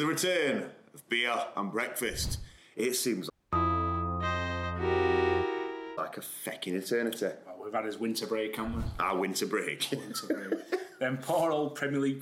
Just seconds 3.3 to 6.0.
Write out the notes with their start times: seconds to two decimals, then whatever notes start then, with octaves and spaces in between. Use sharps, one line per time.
3.53 F2 E4 D#6
4.21 C5 D#5
4.78 E4 F#4 G4 A#4